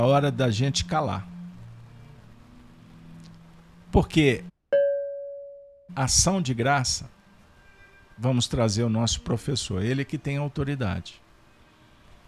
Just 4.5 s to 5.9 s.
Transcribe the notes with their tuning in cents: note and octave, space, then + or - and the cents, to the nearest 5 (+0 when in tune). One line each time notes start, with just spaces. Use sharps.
C#5 +25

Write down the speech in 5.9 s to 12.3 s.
ação de graça, vamos trazer o nosso professor, ele que tem autoridade.